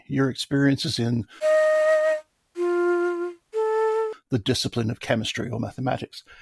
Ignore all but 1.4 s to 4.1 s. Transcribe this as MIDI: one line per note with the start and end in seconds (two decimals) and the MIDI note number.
1.41 2.14 75
2.57 3.23 65
3.54 4.09 69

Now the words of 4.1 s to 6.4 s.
the discipline of chemistry or mathematics.